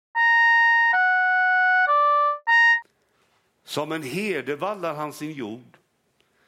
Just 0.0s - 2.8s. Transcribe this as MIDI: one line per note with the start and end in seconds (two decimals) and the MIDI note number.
0.16 0.90 82
0.93 1.85 78
1.88 2.31 74
2.48 2.73 82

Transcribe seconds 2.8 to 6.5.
Som en herde vallar han sin jord.